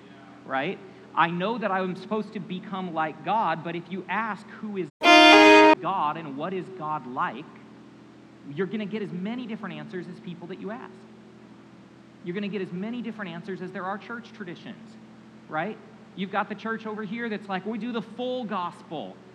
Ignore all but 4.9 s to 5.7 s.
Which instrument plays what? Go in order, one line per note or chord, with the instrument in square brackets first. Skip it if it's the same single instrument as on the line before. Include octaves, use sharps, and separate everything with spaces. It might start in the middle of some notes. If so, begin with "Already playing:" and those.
[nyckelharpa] D#4 [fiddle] F4
[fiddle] G#4